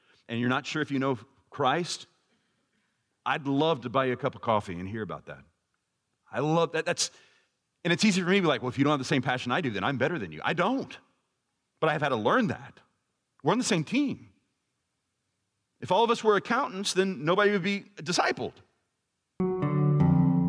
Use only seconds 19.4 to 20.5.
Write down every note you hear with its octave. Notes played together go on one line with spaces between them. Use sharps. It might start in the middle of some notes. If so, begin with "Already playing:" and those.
Already playing: F#3
D3
F2